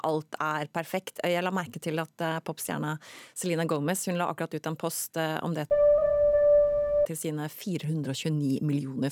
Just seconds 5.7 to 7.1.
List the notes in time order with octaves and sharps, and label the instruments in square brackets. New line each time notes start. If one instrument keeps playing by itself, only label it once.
[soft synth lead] D5
D#5
D5
D5